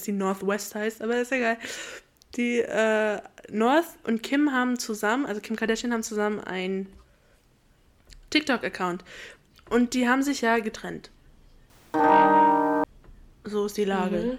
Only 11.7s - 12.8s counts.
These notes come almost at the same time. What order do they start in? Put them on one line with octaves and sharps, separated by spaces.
D#3 D4 D#4 G3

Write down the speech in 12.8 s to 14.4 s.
So ist die Lage.